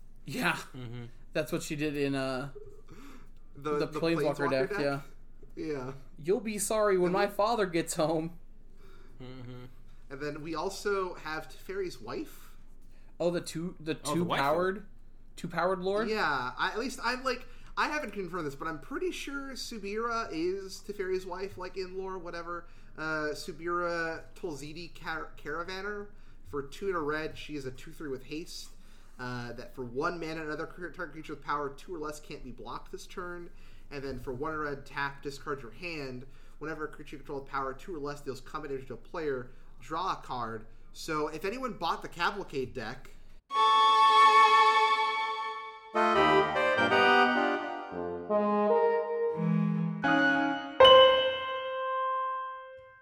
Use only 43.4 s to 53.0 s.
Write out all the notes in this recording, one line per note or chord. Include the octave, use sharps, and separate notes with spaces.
A4 C#6
A3 F4 A4 D#5
D#2 G4 D#5 B5
C5 D5
G2 A#2 A#4 G5 G6
B3 G4 D#5 F#5 A#5
D4 F4 G4
F2
G#3
A#4
E3 G#3
C#4 D#4 F5 G#5 D#6 F#6
C5 F#7